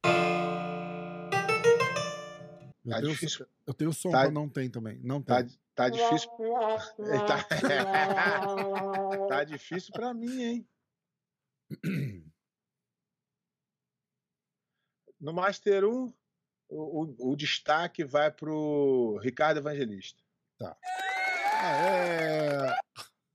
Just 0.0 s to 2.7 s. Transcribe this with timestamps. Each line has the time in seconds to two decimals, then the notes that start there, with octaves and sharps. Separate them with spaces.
0.04 F2 D3 F3 F4
1.32 G4
1.49 A4
1.64 A#4
1.80 C5
1.96 D5